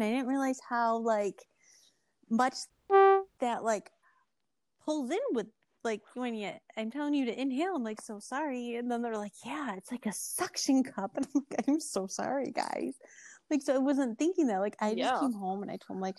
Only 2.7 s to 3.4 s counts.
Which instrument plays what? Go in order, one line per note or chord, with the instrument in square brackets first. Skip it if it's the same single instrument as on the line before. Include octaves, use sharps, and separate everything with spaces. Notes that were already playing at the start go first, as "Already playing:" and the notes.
[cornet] G4